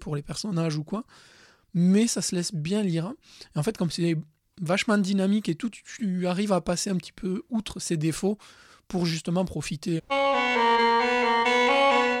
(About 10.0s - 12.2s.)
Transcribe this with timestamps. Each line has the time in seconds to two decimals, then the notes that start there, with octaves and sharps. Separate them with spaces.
10.11 C#4
10.33 B3
10.56 A#3
10.78 A#3
11.01 B3
11.23 A#3
11.45 B3
11.68 C#4
11.91 B3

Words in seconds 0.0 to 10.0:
pour les personnages ou quoi. Mais ça se laisse bien lire. Et en fait, comme c'est vachement dynamique et tout, tu, arrives à passer un petit peu outre ces défauts pour justement profiter